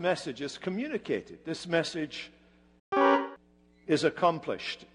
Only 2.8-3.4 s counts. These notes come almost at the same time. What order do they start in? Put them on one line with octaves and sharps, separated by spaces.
G4 C#4 B4 A#4